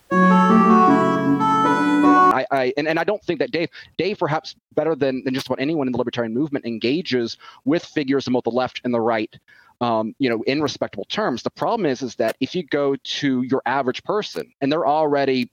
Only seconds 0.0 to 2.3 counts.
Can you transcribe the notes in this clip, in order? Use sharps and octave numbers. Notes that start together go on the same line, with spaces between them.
F#3 C#5
A4
A3 G4
F#4
C#3 E4
C#3
A4
D4 B4
D4 F#4